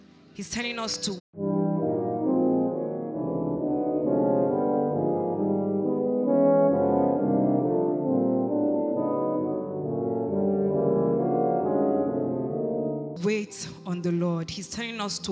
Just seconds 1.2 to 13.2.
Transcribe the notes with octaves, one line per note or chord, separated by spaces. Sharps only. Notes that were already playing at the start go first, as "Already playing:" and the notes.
G2 E3 G3
A#2 F#3 A#3 D#4
A#2 F3 G#3 C4
D#3 F#3 A#3
C#2 C3 E3 A3 D4
D2 D3 F#3 B3 D#4
D2 C3 F3 G#3 C#4
G2 D3 G3 B3
G#2 F3 A#3 D#4 G#4
G#2 D#3 G3
D#3 G#3 B3
E3 G#3 C#4
F#2 C#3 F3 G#3 B3
C3 D#3 G3 A#3 D4
D3 F3 A3 D4
A#2 G3 C4
A2 F#3 B3 D4
C#3 F#3 B3 D#4
G2 D3 F#3
A#2 F#3 A3 C#4
F#2 D3 G3
C#2 C#3 E3 G3 A#3
C#3 F3 A#3 D4 F#4
G2 D#3 G#3 C#4 F#4
D2 C3 F3 A3
D2 D3 F#3 A#3 D#4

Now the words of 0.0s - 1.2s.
He's telling us to